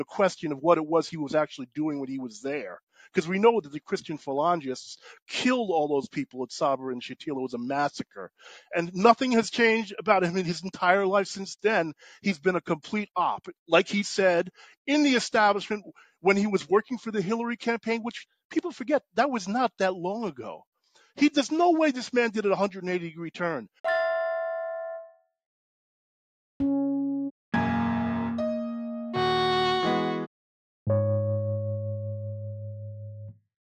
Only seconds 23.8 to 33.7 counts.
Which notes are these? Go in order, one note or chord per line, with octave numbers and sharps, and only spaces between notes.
E5 F#5 C6 F6 A6
C#4
E1 F#2 A#3 G#5 G#6
D#5
D#1 F#4
E3 G#3 B3
G#2 C#5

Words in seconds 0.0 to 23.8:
question of what it was he was actually doing when he was there. Because we know that the Christian phalangists killed all those people at Sabra and Shatila. It was a massacre. And nothing has changed about him in his entire life since then. He's been a complete op. Like he said, in the establishment when he was working for the Hillary campaign, which people forget that was not that long ago. He there's no way this man did a 180 degree turn.